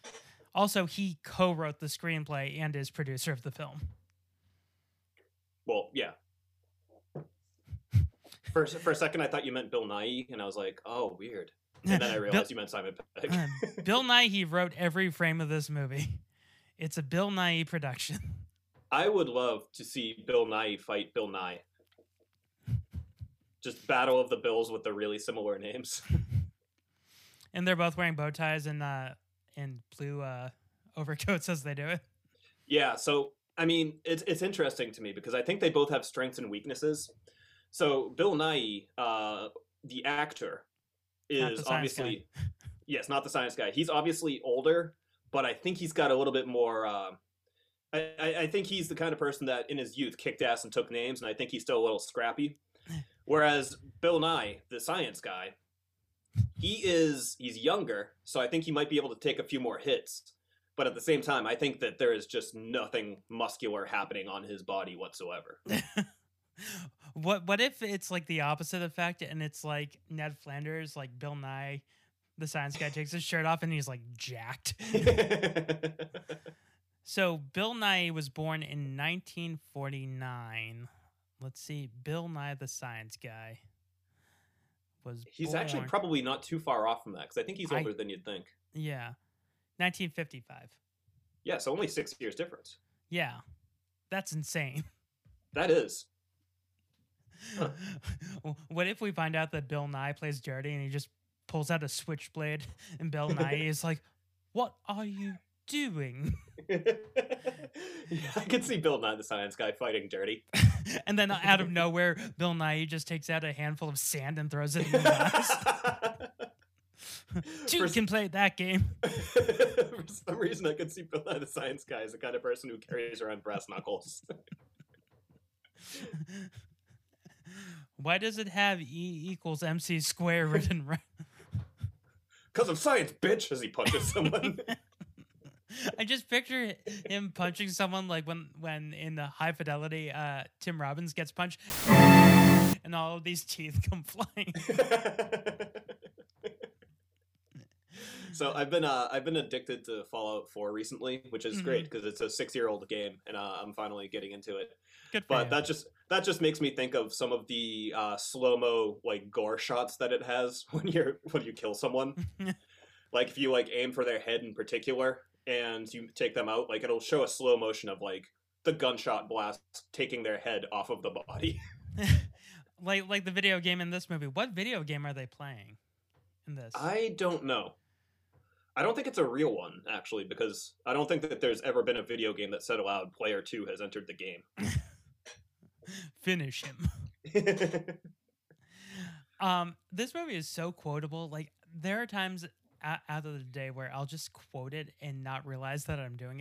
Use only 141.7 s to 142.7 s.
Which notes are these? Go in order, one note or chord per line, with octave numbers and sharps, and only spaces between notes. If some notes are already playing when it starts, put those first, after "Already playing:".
G2 C#3 E3 F#3 A5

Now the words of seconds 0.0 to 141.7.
Also, he co-wrote the screenplay and is producer of the film. Well, yeah. For, for a second, I thought you meant Bill Nye, and I was like, oh, weird. And then I realized you meant Simon Pegg. Bill Nye he wrote every frame of this movie. It's a Bill Nye production. I would love to see Bill Nye fight Bill Nighy. Just battle of the Bills with the really similar names. And they're both wearing bow ties and uh and blue uh overcoats as they do it. Yeah, so I mean, it's it's interesting to me because I think they both have strengths and weaknesses. So Bill Nye, uh, the actor, is obviously yes, not the science guy. He's obviously older, but I think he's got a little bit more. Uh, I, I think he's the kind of person that in his youth kicked ass and took names, and I think he's still a little scrappy. Whereas Bill Nye, the science guy, he is he's younger, so I think he might be able to take a few more hits. But at the same time, I think that there is just nothing muscular happening on his body whatsoever. What what if it's like the opposite effect and it's like Ned Flanders, like Bill Nye, the science guy takes his shirt off and he's like jacked. so Bill Nighy was born in 1949. Let's see, Bill Nye the science guy was He's actually probably not too far off from that because I think he's I- older than you'd think. yeah, 1955. Yeah, so only six years difference. Yeah, that's insane. That is. what if we find out that Bill Nye plays dirty and he just pulls out a switchblade and Bill Nye is like, "What are you doing?" Yeah, I could see Bill Nye the Science Guy fighting dirty. and then out of nowhere, Bill Nye just takes out a handful of sand and throws it in his eyes. Two can play that game. For some reason, I could see Bill Nye the Science Guy as the kind of person who carries around brass knuckles. Why does it have E equals MC square written right? Because of science, bitch! As he punches someone. I just picture him punching someone like when when in the high fidelity uh Tim Robbins gets punched